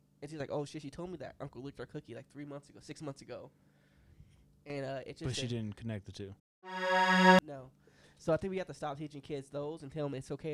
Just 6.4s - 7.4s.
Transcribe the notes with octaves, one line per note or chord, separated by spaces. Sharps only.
F#3 A#5 G#6